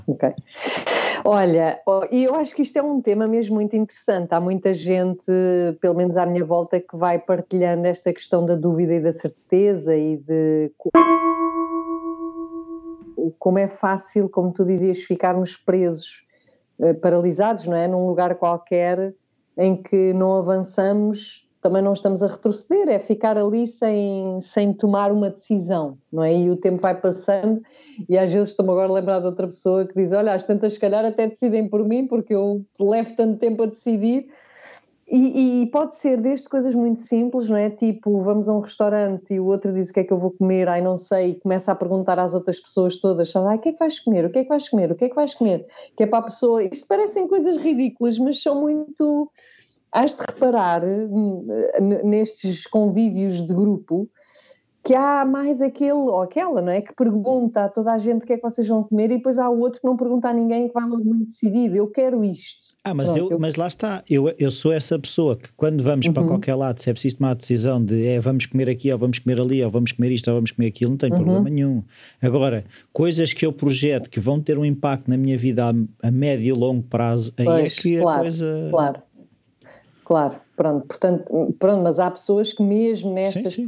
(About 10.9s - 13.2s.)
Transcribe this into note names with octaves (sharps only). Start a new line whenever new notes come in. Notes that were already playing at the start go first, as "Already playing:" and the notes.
E4 C6 C#6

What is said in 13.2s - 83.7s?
como é fácil, como tu dizias, ficarmos presos, paralisados, não é? Num lugar qualquer em que não avançamos também não estamos a retroceder, é ficar ali sem, sem tomar uma decisão, não é? E o tempo vai passando e às vezes estou-me agora a lembrar de outra pessoa que diz, olha, as tantas se calhar até decidem por mim porque eu levo tanto tempo a decidir e, e, pode ser desde coisas muito simples, não é? Tipo, vamos a um restaurante e o outro diz o que é que eu vou comer, ai não sei, e começa a perguntar às outras pessoas todas, ai, o que é que vais comer, o que é que vais comer, o que é que vais comer, que é para a pessoa, isto parecem coisas ridículas, mas são muito has de reparar nestes convívios de grupo que há mais aquele ou aquela, não é? Que pergunta a toda a gente o que é que vocês vão comer e depois há o outro que não pergunta a ninguém que vai logo muito decidido, eu quero isto. Ah, mas, Pronto, eu, eu, mas lá está, eu, eu sou essa pessoa que quando vamos uhum. para qualquer lado, se é preciso tomar a decisão de é, vamos comer aqui ou vamos comer ali ou vamos comer isto ou vamos comer aquilo, não tem uhum. problema nenhum. Agora, coisas que eu projeto que vão ter um impacto na minha vida a, a médio e longo prazo, aí é pois, é que claro, a coisa... Claro, Claro, pronto, portanto, pronto, mas há pessoas que mesmo nestas sim, sim.